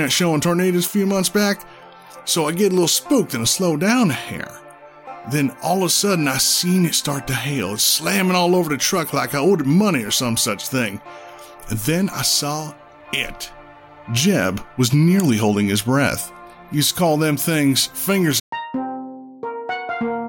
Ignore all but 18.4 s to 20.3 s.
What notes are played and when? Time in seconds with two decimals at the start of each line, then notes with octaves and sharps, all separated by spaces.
18.52 A#5
18.74 C4
19.43 A#4
19.69 F#5
19.89 F5
20.01 A#3